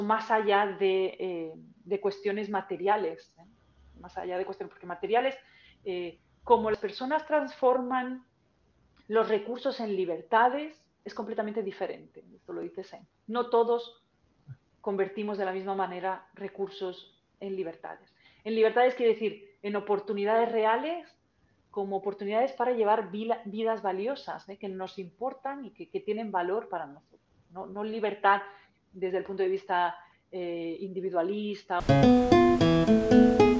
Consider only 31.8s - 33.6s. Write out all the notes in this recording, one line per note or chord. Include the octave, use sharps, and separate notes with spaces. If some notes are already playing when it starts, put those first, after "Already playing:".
C#3
B3
F4
E3
A3
B3
G#4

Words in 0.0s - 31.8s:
más allá de, eh, cuestiones materiales, ¿eh? más allá de cuestiones, porque materiales, como las personas transforman los recursos en libertades es completamente diferente. Esto lo dice Sen. No todos convertimos de la misma manera recursos en libertades. En libertades quiere decir en oportunidades reales como oportunidades para llevar vidas valiosas, ¿eh? que nos importan y que, tienen valor para nosotros. No, libertad desde el punto de vista eh, individualista